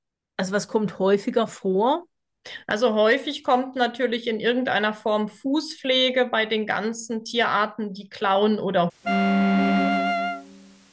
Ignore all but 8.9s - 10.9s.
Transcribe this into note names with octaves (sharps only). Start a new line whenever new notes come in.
G3 C#4 F5